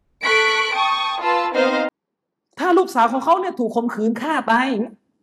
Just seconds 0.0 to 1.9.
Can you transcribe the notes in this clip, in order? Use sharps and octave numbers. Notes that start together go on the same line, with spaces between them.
A4 C#6 F#6 B6 D7
G5 A5 C#6 D#6
F4 B4 A5 E6
B3 C4 D#4 C5 D#5 F5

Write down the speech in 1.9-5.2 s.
ถ้าลูกสาวของเขาเนี่ยถูกข่มขืนฆ่าตาย